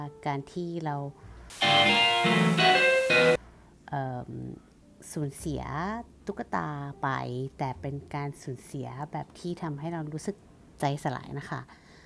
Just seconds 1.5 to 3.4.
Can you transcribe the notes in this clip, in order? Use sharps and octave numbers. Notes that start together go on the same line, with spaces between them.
G#2 D3 F4 D5 F5 G5
F4 A#4
E3 F#3 A3
F#4 G4 D#5 E5 F#5
C5
E2 F4 B4 D#5